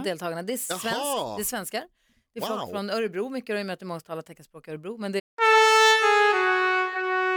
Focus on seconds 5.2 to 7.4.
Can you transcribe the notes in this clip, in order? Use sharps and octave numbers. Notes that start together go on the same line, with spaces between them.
A4
G#4
F#4
F#4